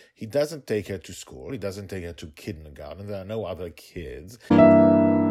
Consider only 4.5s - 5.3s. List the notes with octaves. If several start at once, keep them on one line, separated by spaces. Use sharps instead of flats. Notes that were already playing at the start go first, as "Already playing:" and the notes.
Already playing: G2 E3 A#3
E5